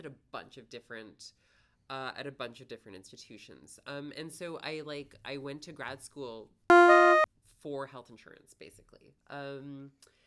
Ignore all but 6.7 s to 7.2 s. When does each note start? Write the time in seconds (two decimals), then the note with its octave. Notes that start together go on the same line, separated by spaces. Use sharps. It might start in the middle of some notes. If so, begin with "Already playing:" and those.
Already playing: F4
6.89 D#5